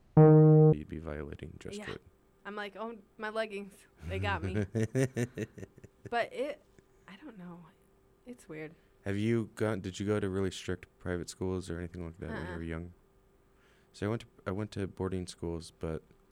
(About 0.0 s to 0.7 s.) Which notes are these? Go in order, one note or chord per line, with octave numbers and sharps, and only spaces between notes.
D#3